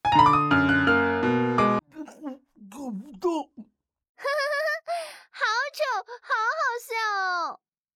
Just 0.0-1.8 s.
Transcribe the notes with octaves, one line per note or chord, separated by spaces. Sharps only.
G#5
A#5
D3 B5
D6
D#6
F#2 F6
F#6
A#3 F6
B2
G#3 D6